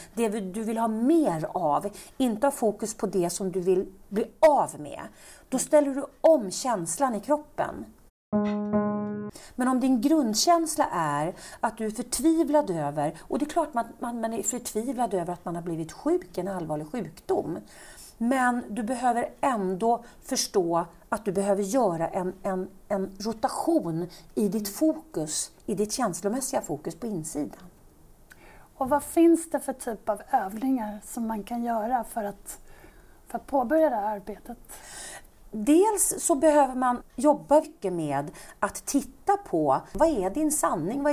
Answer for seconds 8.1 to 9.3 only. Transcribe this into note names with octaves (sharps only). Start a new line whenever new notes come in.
G#3
G#3